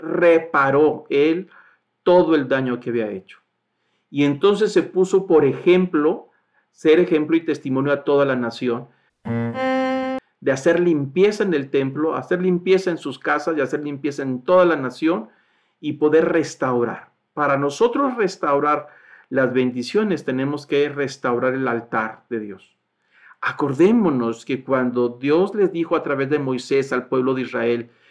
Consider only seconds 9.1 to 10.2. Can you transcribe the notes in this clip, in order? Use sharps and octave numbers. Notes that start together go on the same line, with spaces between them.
A#2
C4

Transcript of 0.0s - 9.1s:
Reparó él todo el daño que había hecho. Y entonces se puso por ejemplo, ser ejemplo y testimonio a toda la nación,